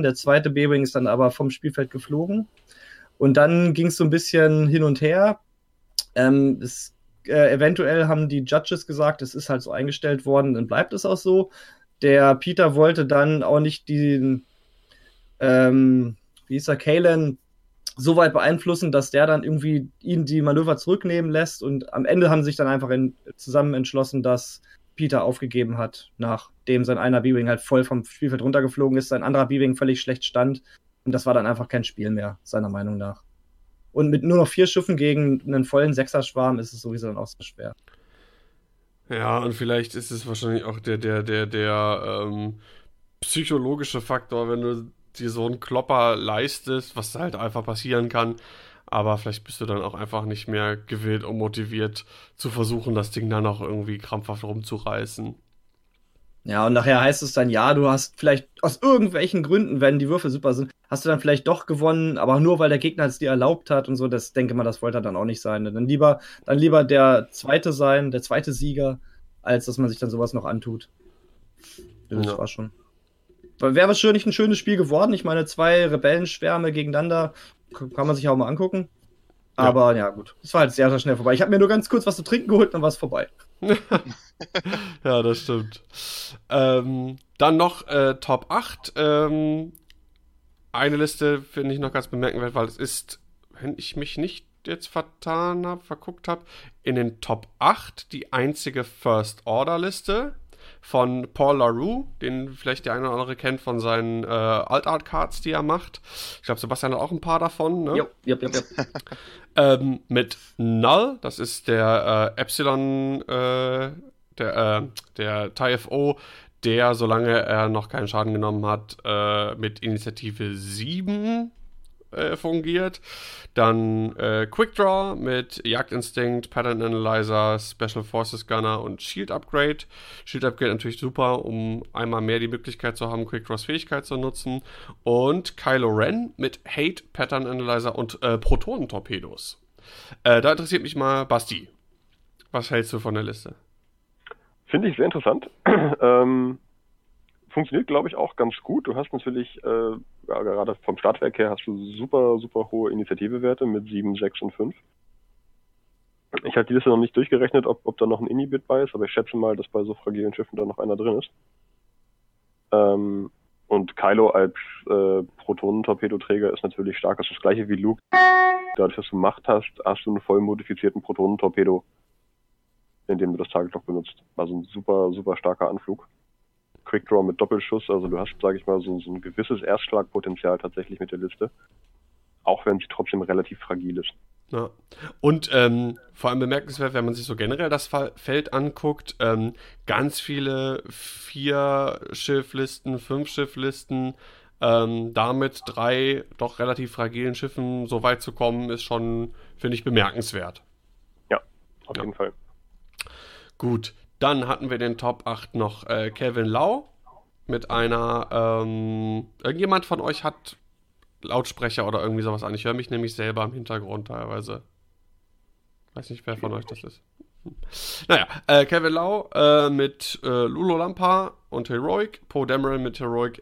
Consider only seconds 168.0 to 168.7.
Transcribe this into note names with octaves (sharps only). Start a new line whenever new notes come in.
F#4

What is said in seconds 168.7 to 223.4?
Dadurch, dass du Macht hast, hast du einen voll modifizierten Protonentorpedo, indem du das Target Lock benutzt. Also ein super, super starker Anflug. Quickdraw mit Doppelschuss, also du hast, sage ich mal, so, so ein gewisses Erstschlagpotenzial tatsächlich mit der Liste. Auch wenn sie trotzdem relativ fragil ist. Ja. Und ähm, vor allem bemerkenswert, wenn man sich so generell das Feld anguckt, ähm, ganz viele vier Schifflisten, fünf Schifflisten, Ähm, damit drei doch relativ fragilen Schiffen so weit zu kommen, ist schon, finde ich, bemerkenswert. Ja, auf Ja. jeden Fall. Gut, dann hatten wir den Top 8 noch äh, Kevin Lau mit einer, ähm, irgendjemand von euch hat Lautsprecher oder irgendwie sowas an. Ich höre mich nämlich selber im Hintergrund teilweise. Weiß nicht, wer von euch das ist. Naja, äh, Kevin Lau äh, mit äh, Lulo Lampa und Heroic, Poe Dameron mit Heroic,